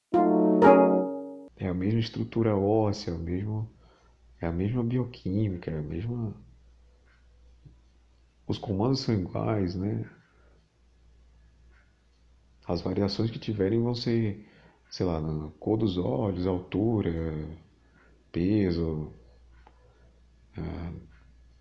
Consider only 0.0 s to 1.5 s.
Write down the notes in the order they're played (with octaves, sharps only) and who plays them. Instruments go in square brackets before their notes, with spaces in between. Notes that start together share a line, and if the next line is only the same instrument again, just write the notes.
[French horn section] F#3 A3 D#4 [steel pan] F4
[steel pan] C#4 G#4 A#4